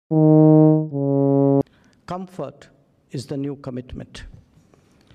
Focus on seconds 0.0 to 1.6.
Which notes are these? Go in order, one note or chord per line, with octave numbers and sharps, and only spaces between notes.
D#3
C#3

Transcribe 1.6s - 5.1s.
Comfort is the new commitment.